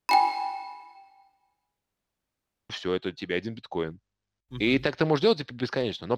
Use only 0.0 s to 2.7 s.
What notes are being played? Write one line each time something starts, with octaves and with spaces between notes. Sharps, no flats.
G5 G#5 B5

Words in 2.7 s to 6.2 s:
все, это у тебя один биткоин. И так ты можешь делать типа, бесконечно. Но